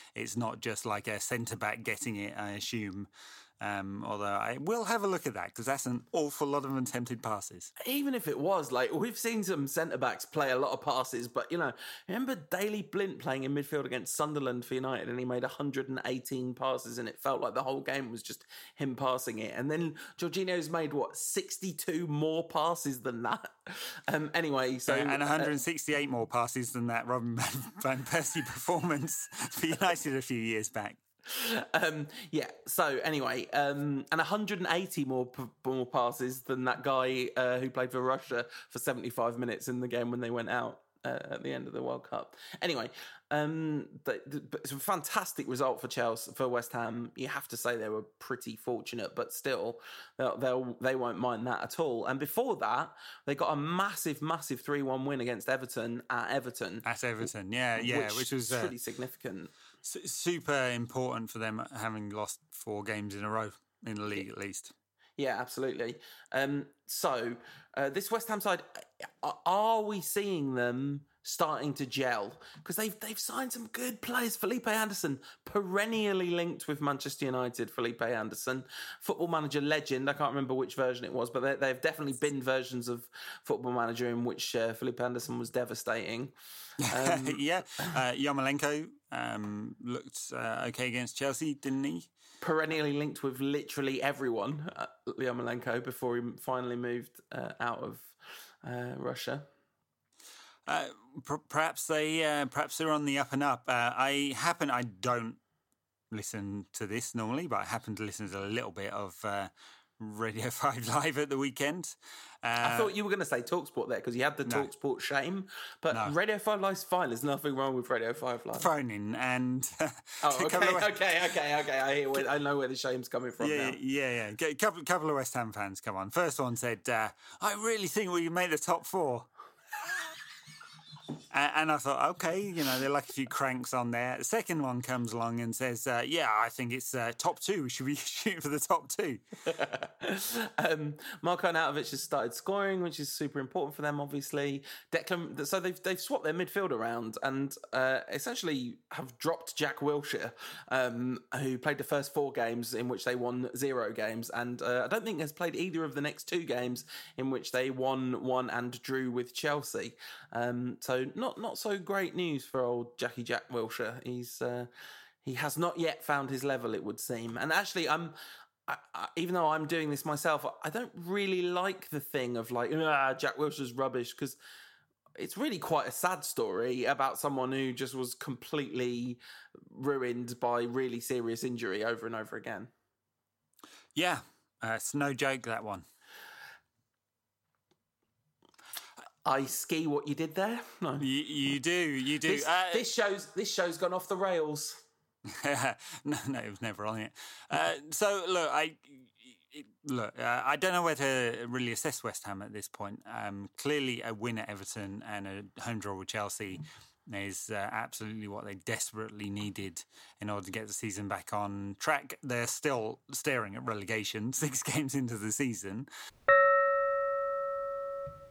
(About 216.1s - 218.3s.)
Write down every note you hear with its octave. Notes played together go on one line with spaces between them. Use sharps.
C#5 E6 A#6